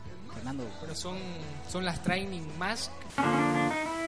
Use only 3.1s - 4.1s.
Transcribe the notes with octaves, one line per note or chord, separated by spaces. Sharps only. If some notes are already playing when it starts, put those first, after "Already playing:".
C#4
D3 F3 A#3 D4
C#4
D4
D4
D#4
E4